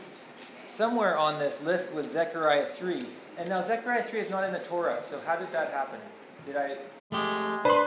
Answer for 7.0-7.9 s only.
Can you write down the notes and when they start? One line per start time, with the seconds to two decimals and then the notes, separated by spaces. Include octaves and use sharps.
7.12 G#3 A3 G4
7.65 D4 B4 C5 B5 C6